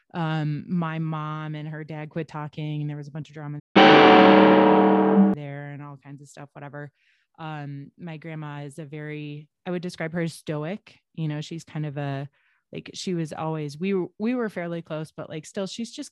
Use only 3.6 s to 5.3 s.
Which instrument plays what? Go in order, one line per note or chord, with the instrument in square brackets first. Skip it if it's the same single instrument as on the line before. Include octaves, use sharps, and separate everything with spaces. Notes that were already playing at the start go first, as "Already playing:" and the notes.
[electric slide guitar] G3 D#4 A4 C#5 F#5 G5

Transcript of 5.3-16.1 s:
there and all kinds of stuff, whatever. Um, my grandma is a very, I would describe her as stoic. You know, she's kind of a, like she was always, we were, we were fairly close, but like still, she's just